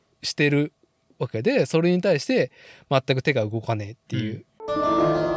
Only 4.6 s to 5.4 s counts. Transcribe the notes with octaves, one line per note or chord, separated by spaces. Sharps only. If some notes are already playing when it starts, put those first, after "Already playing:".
Already playing: A4
D4
D#4
A3 E4
D#3 F4
D#3